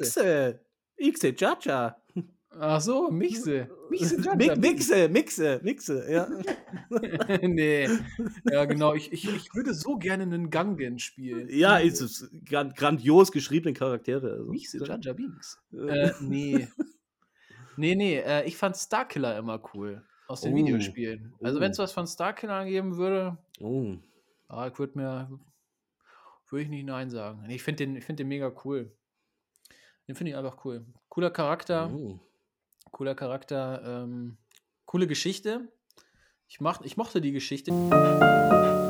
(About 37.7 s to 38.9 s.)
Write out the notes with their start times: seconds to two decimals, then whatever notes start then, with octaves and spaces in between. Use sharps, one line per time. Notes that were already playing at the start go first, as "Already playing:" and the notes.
Already playing: F3
37.91 D3 D#5 D#6
38.21 D3 F5 F6
38.51 F#3 D#5 D#6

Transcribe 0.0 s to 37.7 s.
Ixe. Ixe, Jaja. Ach so, Mixe. Mixe Mi-. Mixe, Mixe, Mixe, ja. nee. Ja, genau. Ich, ich, ich würde so gerne einen Gangen spielen. Ja, ist es gran- grandios geschriebene Charaktere. Also. Mixe Jaja Binks. Äh, Äh, nee. Nee, nee, äh, ich fand Starkiller immer cool. Aus den Oh. Videospielen. Also, Oh. wenn es was von Starkiller geben würde, oh. ah, ich würde mir. Würde ich nicht Nein sagen. Ich finde den, ich find den mega cool. Den finde ich einfach cool. Cooler Charakter. Oh. Cooler Charakter. Ähm, coole Geschichte. Ich, mach, ich mochte die Geschichte.